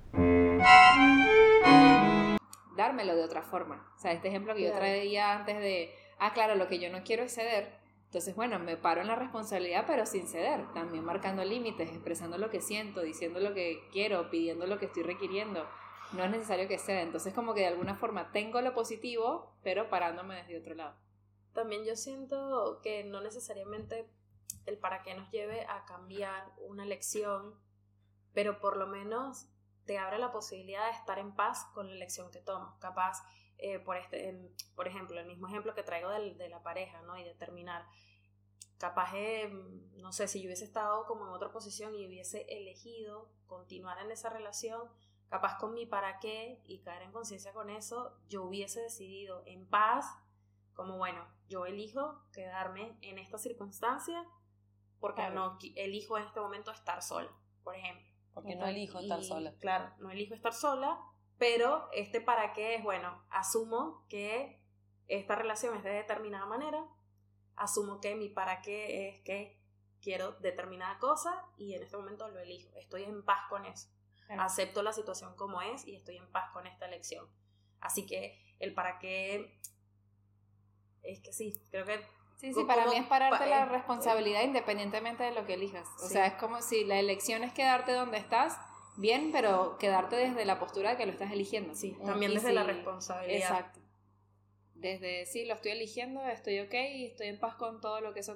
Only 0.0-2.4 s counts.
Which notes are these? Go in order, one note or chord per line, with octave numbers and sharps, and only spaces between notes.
F2
F#5 B5 C6 E6 F6
C#4 G5
A4
D#3 C#4 F#4 B4 C6 D#6
G#3 E4